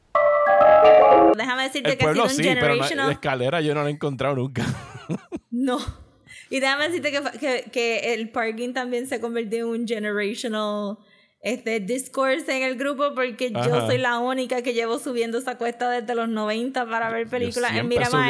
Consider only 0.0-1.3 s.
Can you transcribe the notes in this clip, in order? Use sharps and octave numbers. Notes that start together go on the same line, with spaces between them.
D5 E5 C#6 D6 E6 B6
D5 F5 G5 G#6
D#5 E5 G#5 D#6 E6
A4 D#5 F#5 D6 D7 F7
C5 C#5 F5 G#5 C#6
E4 G#4 C5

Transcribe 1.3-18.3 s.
Déjame decirte que pueblo, ha sido un generational... Pero la escalera yo no la he encontrado nunca. no. Y déjame decirte que, que, que el parking también se convirtió en un generational este discourse en el grupo porque yo soy la única que llevo subiendo esa cuesta desde los 90 para ver películas en Miramar.